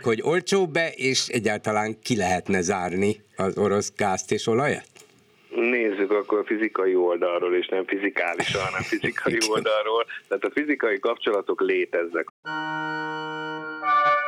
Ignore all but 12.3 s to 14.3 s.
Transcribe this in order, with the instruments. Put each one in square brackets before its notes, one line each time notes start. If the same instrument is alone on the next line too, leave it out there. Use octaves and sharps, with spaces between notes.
[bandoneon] D#3 A#4 F#6
[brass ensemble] D5 F#5